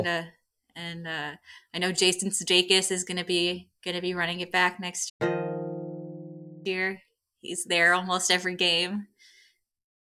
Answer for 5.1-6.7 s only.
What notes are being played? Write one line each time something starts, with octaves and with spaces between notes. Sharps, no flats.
D#3 F3 D#5